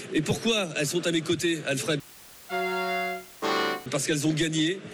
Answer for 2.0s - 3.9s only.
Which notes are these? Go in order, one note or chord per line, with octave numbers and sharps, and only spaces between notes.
F#3 F5
A2 D3 G3 C4 D4 F#4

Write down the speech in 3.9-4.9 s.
Parce qu'elles ont gagné.